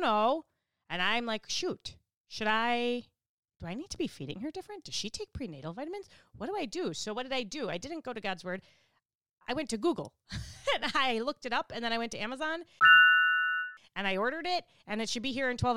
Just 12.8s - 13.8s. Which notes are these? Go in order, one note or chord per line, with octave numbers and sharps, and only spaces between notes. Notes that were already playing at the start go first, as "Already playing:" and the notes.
E6 F#6 A6 F7